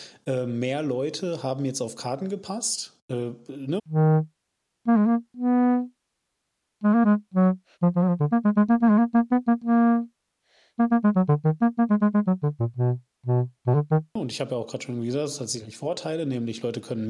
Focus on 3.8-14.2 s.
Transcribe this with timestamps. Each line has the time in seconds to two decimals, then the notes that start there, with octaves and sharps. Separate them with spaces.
3.88 D#3
4.88 A#3
4.97 G#3
5.06 A#3
5.37 B3
6.84 G#3
6.94 A#3
7.05 G#3
7.34 F#3
7.82 F3
7.96 F3
8.03 F#3
8.08 F3
8.20 D3
8.32 A#3
8.45 G#3
8.57 G#3
8.69 A#3
8.82 A#3
8.90 G#3
8.98 A#3
9.15 A#3
9.32 B3
9.48 A#3
9.64 A#3
10.79 A#3
10.91 A#3
11.04 G#3
11.16 F#3
11.28 D3
11.45 D#3
11.62 A#3
11.78 A#3
11.90 G#3
12.02 G#3
12.14 G#3
12.27 F#3
12.43 D3
12.60 A#2
12.77 B2
13.26 B2
13.67 B2
13.74 D3
13.91 D#3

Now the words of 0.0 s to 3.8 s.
äh, mehr Leute haben jetzt auf Karten gepasst. Äh, ne?